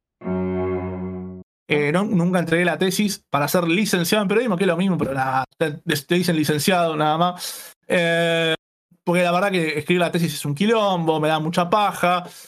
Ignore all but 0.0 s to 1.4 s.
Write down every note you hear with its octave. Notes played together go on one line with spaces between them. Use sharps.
F#2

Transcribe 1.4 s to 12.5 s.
Eh, nunca entregué la tesis para ser licenciado en periodismo, que es lo mismo, pero te, dicen licenciado nada más. Eh, porque la verdad que escribir la tesis es un quilombo, me da mucha paja.